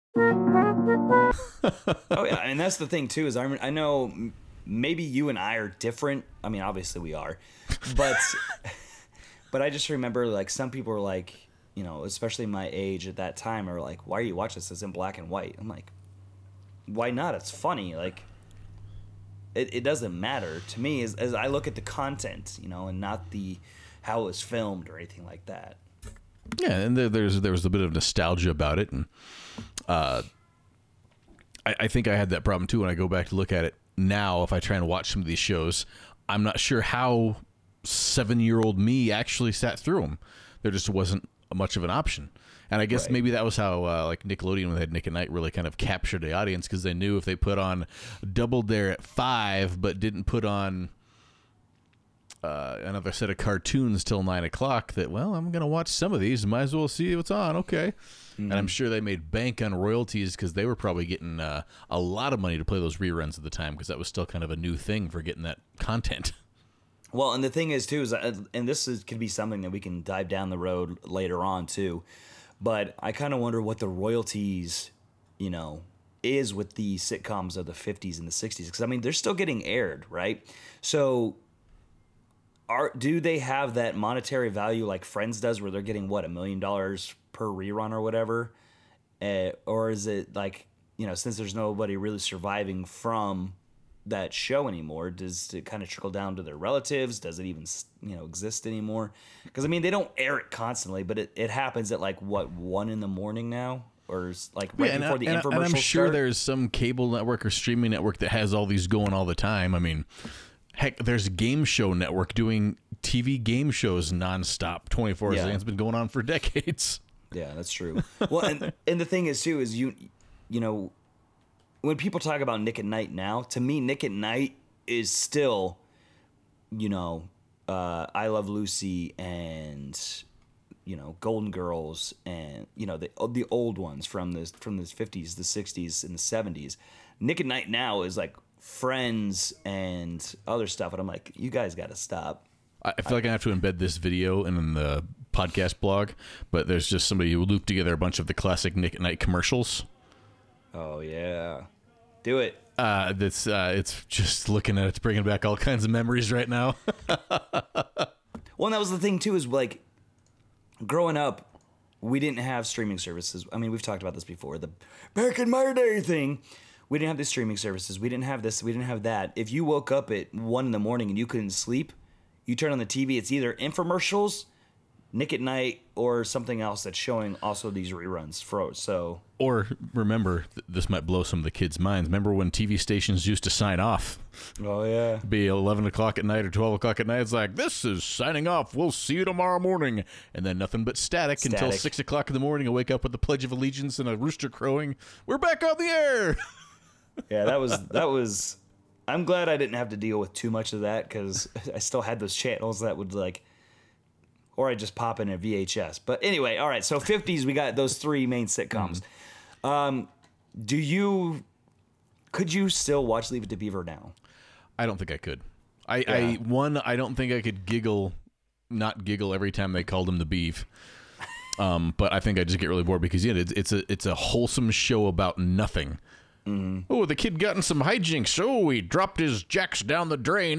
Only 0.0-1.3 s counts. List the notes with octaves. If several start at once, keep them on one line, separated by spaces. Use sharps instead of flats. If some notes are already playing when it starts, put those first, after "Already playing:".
A#2 A#4
F#3
A#2 F#4
A#2 G#4
A#2
A#4
D4
B2 B4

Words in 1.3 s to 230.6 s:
oh yeah, and that's the thing too is I I know maybe you and I are different. I mean, obviously we are, but but I just remember like some people are like, you know, especially my age at that time, are like, why are you watching this? It's in black and white. I'm like, why not? It's funny. Like, it, it doesn't matter to me as, as I look at the content, you know, and not the how it was filmed or anything like that. Yeah, and there, there's there was a bit of nostalgia about it, and uh, I, I think I had that problem too when I go back to look at it now. If I try and watch some of these shows, I'm not sure how seven year old me actually sat through them. There just wasn't much of an option, and I guess Right. maybe that was how uh, like Nickelodeon when they had Nick at Night really kind of captured the audience because they knew if they put on Double Dare at five, but didn't put on uh, another set of cartoons till nine o'clock that well i'm gonna watch some of these might as well see what's on okay. And i'm sure they made bank on royalties because they were probably getting uh, a lot of money to play those reruns at the time because that was still kind of a new thing for getting that content Well, and the thing is too is, uh, and this is, could be something that we can dive down the road later on too, but I kind of wonder what the royalties, you know, is with the sitcoms of the '50s and the '60s because I mean they're still getting aired, right? So, are do they have that monetary value like Friends does, where they're getting what a million dollars per rerun or whatever, uh, or is it like you know since there's nobody really surviving from that show anymore? Does it kind of trickle down to their relatives? Does it even you know exist anymore? Because i mean they don't air it constantly but it, it happens at like what one in the morning now? Or like right Yeah, before the uh, and- infomercial and i'm sure start. there's some cable network or streaming network that has all these going all the time. I mean heck there's a game show network doing tv game shows nonstop 24 Yeah. it's been going on for decades. Yeah, that's true. Well, and and the thing is too is you you know when people talk about Nick at Night now, to me Nick at Night is still you know uh, I Love Lucy and you know Golden Girls and you know the the old ones from the from the 50s, the 60s and the 70s. Nick at Night now is like Friends and other stuff and I'm like you guys got to stop. I feel like I have to embed this video in the podcast blog, but there's just somebody who looped together a bunch of the classic Nick at Night commercials. Oh yeah. Do it. Uh, that's uh, it's just looking at it, it's bringing back all kinds of memories right now. Well, and that was the thing too. Is like growing up, we didn't have streaming services. I mean, we've talked about this before. The back in my day thing. We didn't have the streaming services. We didn't have this. We didn't have that. If you woke up at one in the morning and you couldn't sleep, you turn on the TV. It's either infomercials, Nick at Night, or something else that's showing also these reruns. For so or remember, this might blow some of the kids' minds. Remember when TV stations used to sign off? Oh yeah. Be 11 o'clock at night or 12 o'clock at night. It's like, this is signing off. We'll see you tomorrow morning. And then nothing but static, until 6 o'clock in the morning. I wake up with the Pledge of Allegiance and a rooster crowing. We're back on the air. Yeah, that was that was. I'm glad I didn't have to deal with too much of that because I still had those channels that would like, or I just pop in a VHS. But anyway, all right. So 50s, we got those three main sitcoms. Um, do you? Could you still watch Leave It to Beaver now? I don't think I could. I, Yeah. I one, I don't think I could giggle, not giggle every time they called him the beef. Um, but I think I just get really bored because yeah, it's, it's a it's a wholesome show about nothing. Oh, the kid got in some hijinks. Oh, he dropped his jacks down the drain.